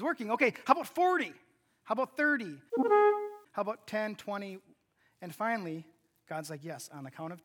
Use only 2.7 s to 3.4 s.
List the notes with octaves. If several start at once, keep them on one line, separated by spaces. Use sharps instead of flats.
A#4
C4
A#4
G#4